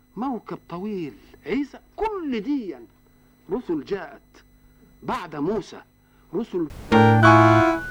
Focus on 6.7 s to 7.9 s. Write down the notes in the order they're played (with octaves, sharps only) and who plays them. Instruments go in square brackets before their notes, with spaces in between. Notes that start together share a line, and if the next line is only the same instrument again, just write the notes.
[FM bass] A2 [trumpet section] D4 G5 [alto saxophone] A#4
[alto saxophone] E4 [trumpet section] F4 F#5 [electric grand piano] G#5 C#6 F#6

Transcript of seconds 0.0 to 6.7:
موكب طويل عيسى كل دي رسل جاءت بعد موسى. رسل